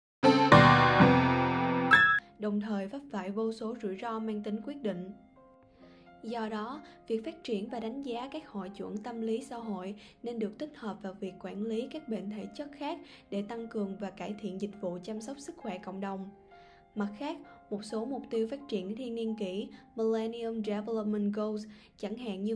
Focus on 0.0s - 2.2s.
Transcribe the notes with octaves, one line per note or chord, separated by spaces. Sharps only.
C#3 C4 A4
D#2 B2 D5 C6 D6 A#6
F2 C3 B3
E6 G#6 A6